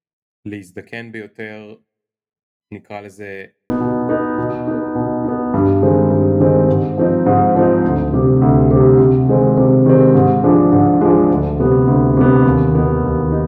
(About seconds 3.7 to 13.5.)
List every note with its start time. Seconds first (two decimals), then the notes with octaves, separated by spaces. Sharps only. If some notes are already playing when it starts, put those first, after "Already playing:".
Already playing: B2 B3 D#4
3.80 B2
4.09 B3 D#4
4.38 B2
4.67 B3 D#4
4.95 B2
5.24 B3 D#4
5.54 G2
5.82 D#3 G#3 C4 D#4
6.11 G2
6.40 D#3 G#3 C4 D#4
6.69 G#2
6.98 F3 C4 D#4
7.26 G#2
7.55 F3 C4 D#4
7.84 D2
8.13 C3 G3
8.42 D2
8.71 C3 G3
8.99 C3
9.28 D#3 G#3 C4
9.57 C3
9.86 D#3 G#3 C4
10.15 G#2
10.44 F3 G#3 D4
10.72 G#2
11.01 F3 G#3 D4
11.30 D2
11.59 C3 G3 B3
11.87 D2
12.17 C3 G3 B3
12.45 D#2
12.74 D#3 B3 D#4
13.03 D#2
13.32 D#4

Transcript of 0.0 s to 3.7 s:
להזדקן ביותר, נקרא לזה